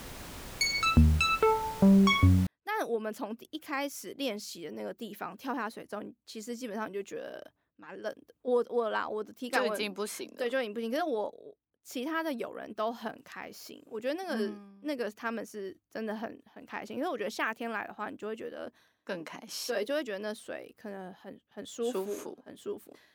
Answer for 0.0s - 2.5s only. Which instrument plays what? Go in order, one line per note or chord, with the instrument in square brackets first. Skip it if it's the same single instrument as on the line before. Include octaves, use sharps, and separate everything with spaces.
[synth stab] C#7
E6
D#2
E6
A4
G3
C#6
F#2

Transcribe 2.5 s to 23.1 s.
但我们从一开始练习的那个地方跳下水之后，其实基本上你就觉得蛮冷的。我我啦，我的体感就已经不行了，对，就已经不行。可是我其他的友人都很开心，我觉得那个、嗯、那个他们是真的很很开心。因为我觉得夏天来的话，你就会觉得。更开心。对，就会觉得那水可能很很舒服，舒服很舒服，